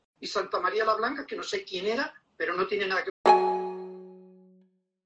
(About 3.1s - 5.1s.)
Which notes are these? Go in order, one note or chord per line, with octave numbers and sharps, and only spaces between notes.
F#3 A4 G#5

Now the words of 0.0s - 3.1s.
Y Santa María la Blanca, que no sé quién era, pero no tiene nada que